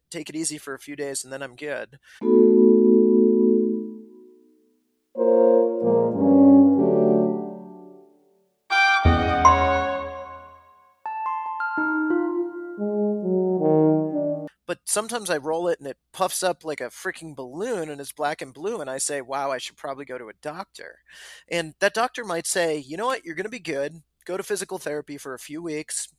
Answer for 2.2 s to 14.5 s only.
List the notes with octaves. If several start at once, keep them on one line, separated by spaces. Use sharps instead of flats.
A3 B3 D#4 F#4 A4 B5
A#3 F4 A#4 C5 C#5
A#2 F3 G#3 A#3
G2 C#4
D3 F#3 A3 D4 G4
F5 G5 D6
E2 G#3 C#4 D#5 F#5
C#5 C6
A5
C6
A5
F6
D#4
F4
G#3
F#3
D#3
D4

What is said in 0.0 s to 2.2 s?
take it easy for a few days, and then I'm good.